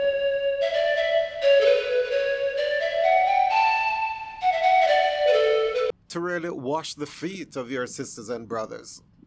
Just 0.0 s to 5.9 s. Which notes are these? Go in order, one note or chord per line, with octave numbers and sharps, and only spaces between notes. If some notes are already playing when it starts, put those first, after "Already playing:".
Already playing: C#5
E5
D5
E5
C#5
A4
B4
B4
C#5
D5
E5
F#5
G5
A5
F#5
E5
F#5
E5
D5
B4
A4
B4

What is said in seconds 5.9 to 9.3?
to really wash the feet of your sisters and brothers